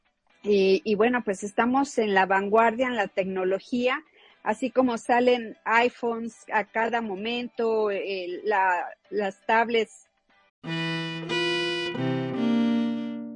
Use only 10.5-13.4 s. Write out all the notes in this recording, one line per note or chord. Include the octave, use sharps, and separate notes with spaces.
E3 B4
F4 B4
C3 E3
A#3 D4